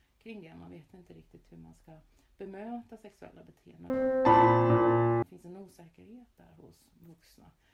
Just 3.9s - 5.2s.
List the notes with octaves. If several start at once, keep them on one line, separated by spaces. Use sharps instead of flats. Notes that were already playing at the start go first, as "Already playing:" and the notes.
Already playing: C4
A#2 A5 B5
A#2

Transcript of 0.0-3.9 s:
kring det. Man vet inte riktigt hur man ska bemöta sexuella beteenden.